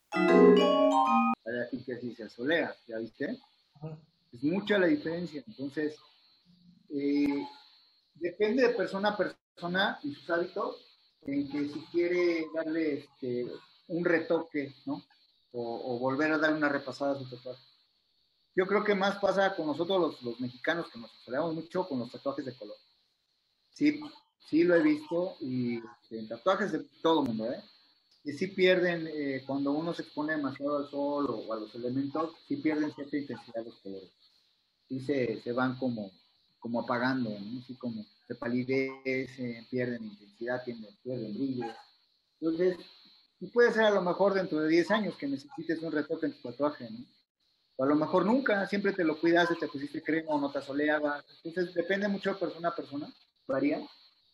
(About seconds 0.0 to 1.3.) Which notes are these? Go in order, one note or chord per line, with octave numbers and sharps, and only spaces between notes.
F#3 D#4 F4 E5 G#5
B3 C4 G4 G#4 A#4 B4
C#4 D5 D#5 G#5
G5 A#5 C6
A#3 G5 D#6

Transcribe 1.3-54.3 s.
de aquí que sí se asolea, ¿ya viste? Es mucha la diferencia, entonces, eh, depende de persona a persona y sus hábitos, en que si quiere darle este, un retoque, ¿no? O, volver a dar una repasada a su tatuaje. Yo creo que más pasa con nosotros los, los mexicanos, que nos asoleamos mucho con los tatuajes de color. Sí, sí lo he visto y este, en tatuajes de todo el mundo, ¿eh? Y sí pierden, eh, cuando uno se expone demasiado al sol o, a los elementos, sí pierden cierta intensidad los colores. Sí se, se van como, como apagando, ¿no? Así como se palidecen, pierden intensidad, pierden, pierden brillo. Entonces, puede ser a lo mejor dentro de 10 años que necesites un retoque en tu tatuaje, ¿no? O a lo mejor nunca, siempre te lo cuidaste, te pusiste crema o no te asoleabas. Entonces, depende mucho de persona a persona, varía